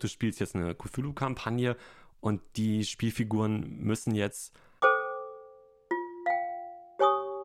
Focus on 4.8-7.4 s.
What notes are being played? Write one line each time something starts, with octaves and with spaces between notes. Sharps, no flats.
A4 C5 G5 D6
F4
F5 G5
G4 C#5 G#5 C#6 D#6